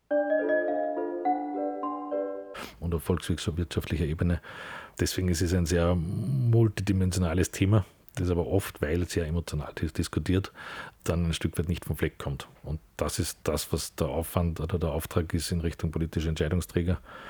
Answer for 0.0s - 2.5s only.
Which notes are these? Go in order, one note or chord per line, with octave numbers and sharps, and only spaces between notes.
D4 D5
D#5
F4 A4 C5
D#5
D4 F5
F4 A4 C5
D4 F#5
G4 B4 D5
D4 C6
G4 B4 D5